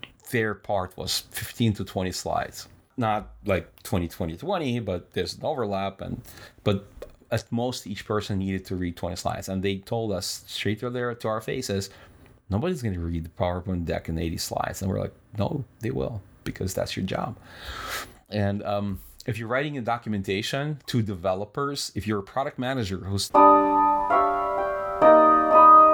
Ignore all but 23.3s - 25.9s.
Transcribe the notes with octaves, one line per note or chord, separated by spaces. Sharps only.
G3 D4 D#6
G4 C#5 E5 F5
G5
A#3 D#4 D5 D#5
D#4 D#5 B5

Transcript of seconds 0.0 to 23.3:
their part was 15 to 20 slides. Not like 20 20 20 but there's an overlap and but at most each person needed to read 20 slides. And they told us straight to to our faces nobody's going to read the powerpoint deck in 80 slides. And we're like no they will because that's your job. And um, if you're writing a documentation to developers if you're a product manager who's